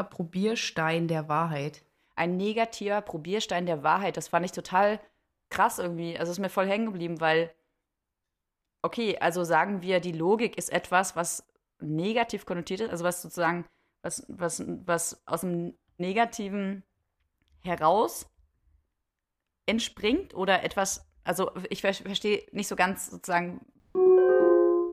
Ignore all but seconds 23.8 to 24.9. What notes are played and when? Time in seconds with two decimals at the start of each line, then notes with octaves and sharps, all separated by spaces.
23.95 F#4
24.06 F#4
24.18 C5
24.29 G#4
24.40 F4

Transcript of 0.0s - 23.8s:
Probierstein der Wahrheit. Ein negativer Probierstein der Wahrheit, das fand ich total krass irgendwie. Also ist mir voll hängen geblieben, weil okay, also sagen wir, die Logik ist etwas, was negativ konnotiert ist, also was sozusagen was was was aus dem Negativen heraus entspringt oder etwas, also ich verstehe nicht so ganz sozusagen,